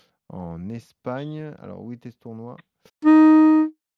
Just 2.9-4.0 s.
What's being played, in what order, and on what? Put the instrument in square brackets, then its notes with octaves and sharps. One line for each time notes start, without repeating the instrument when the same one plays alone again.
[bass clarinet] D#4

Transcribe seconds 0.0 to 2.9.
en, Espagne. Alors où était ce tournoi?